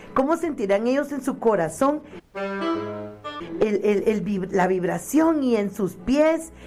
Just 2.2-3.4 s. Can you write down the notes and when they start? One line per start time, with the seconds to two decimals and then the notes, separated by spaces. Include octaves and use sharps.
2.36 G3
2.62 E4
2.75 G#2
3.24 D4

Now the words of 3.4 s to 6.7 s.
el, la vibración y en sus pies?